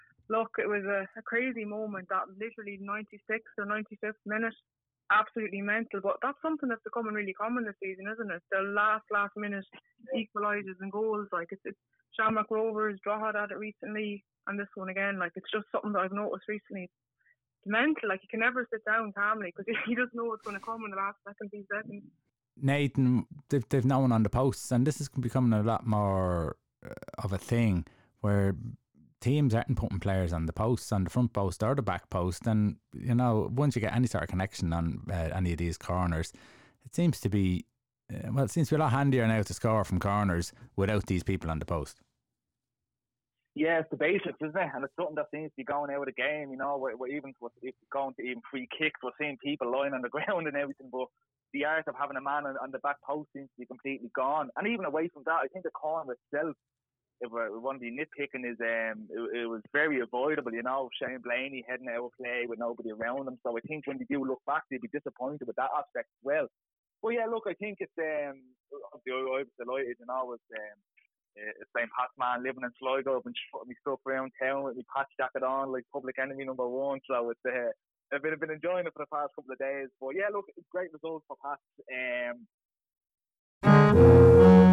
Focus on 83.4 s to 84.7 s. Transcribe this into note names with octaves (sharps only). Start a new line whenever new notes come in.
D3 G#3
F2 B2 A#4
F#3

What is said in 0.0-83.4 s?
look, it was a, a crazy moment. That literally 96th or 95th minute absolutely mental. But that's something that's becoming really common this season, isn't it? The last last minute equalisers and goals. Like it's, it's Shamrock Rovers, Drogheda had it recently, and this one again. Like it's just something that I've noticed recently. It's mental. Like you can never sit down calmly because you just know what's going to come in the last second, few seconds. Nathan, they've, they've no one on the posts, and this is becoming a lot more uh, of a thing where teams aren't putting players on the posts, on the front post or the back post. And, you know, once you get any sort of connection on uh, any of these corners, it seems to be, uh, well, it seems to be a lot handier now to score from corners without these people on the post. Yeah, it's the basics, isn't it? And it's something that seems to be going out of the game. You know, we're, we're even we're going to even free kicks. We're seeing people lying on the ground and everything, but the art of having a man on, on the back post seems to be completely gone. And even away from that, I think the corner itself if we want to be nitpicking, is um, it, it, was very avoidable. You know, Shane Blaney heading out of play with nobody around him. So I think when they do look back, they'd be disappointed with that aspect as well. But yeah, look, I think it's um, I was delighted, you know, was um, uh, St. Pat's man living in Sligo, and putting me stuff around town with my patch jacket on, like public enemy number one. So it's uh, I've been, I've been enjoying it for the past couple of days. But yeah, look, great results for Pat. Um,